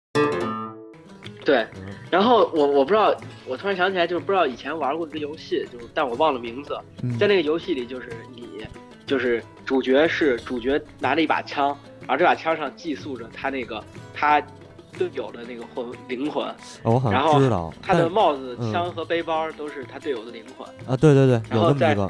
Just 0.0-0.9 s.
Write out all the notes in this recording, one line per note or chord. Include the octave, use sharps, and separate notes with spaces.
D3
G2
F2
A2